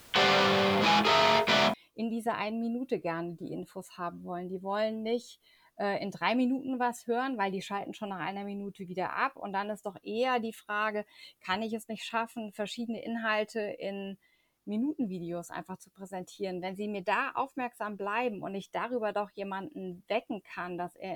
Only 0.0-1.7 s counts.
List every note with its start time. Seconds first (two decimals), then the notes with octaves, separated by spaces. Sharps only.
0.16 G3 G4 B4 C5 D5 F#5
0.82 G#3 E4 B4 G#5
1.05 G#4 A#4 C#5 E5
1.48 F#3 G#3 B3 B4 D5 E5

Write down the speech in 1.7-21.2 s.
in dieser einen Minute gerne die Infos haben wollen. Die wollen nicht äh, in drei Minuten was hören, weil die schalten schon nach einer Minute wieder ab. Und dann ist doch eher die Frage, kann ich es nicht schaffen, verschiedene Inhalte in Minutenvideos einfach zu präsentieren. Wenn Sie mir da aufmerksam bleiben und ich darüber doch jemanden wecken kann, dass er